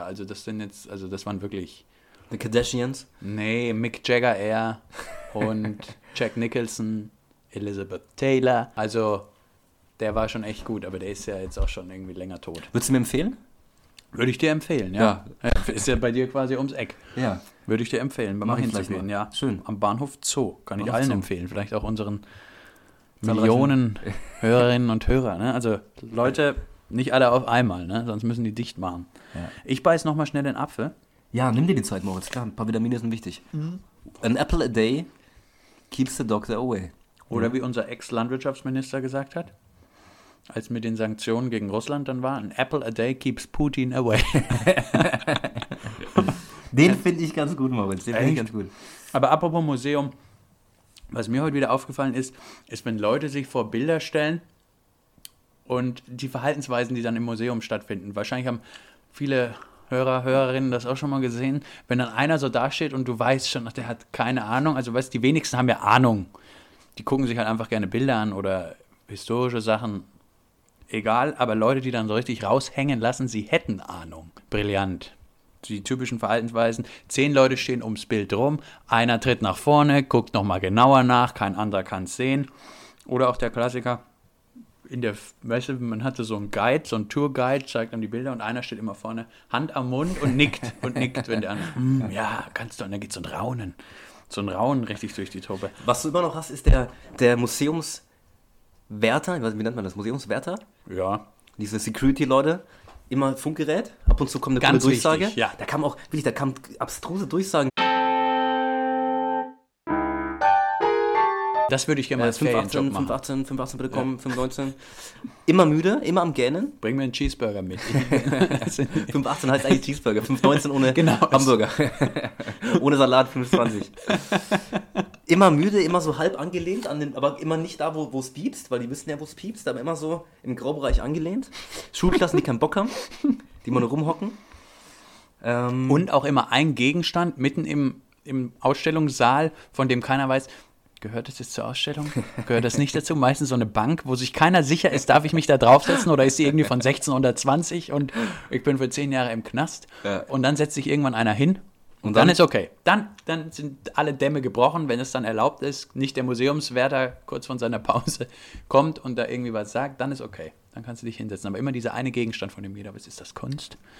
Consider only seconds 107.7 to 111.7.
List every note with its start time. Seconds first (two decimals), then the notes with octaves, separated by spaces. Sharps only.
107.78 C4 A4
109.87 C#2 D#4 E4
110.41 D5 G5 A5 F#6
110.80 F4 G#4 A#4 G#5 A#5
111.15 G4 A5 C#6 C7
111.54 D#5 A5